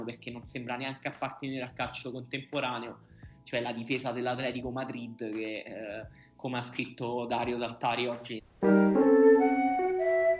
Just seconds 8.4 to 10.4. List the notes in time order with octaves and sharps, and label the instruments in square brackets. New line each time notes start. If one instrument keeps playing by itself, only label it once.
[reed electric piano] G3 D#4 G4 [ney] A#4
[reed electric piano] C4 C#4 [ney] A4
[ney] F#5
[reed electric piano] F#4
[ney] E5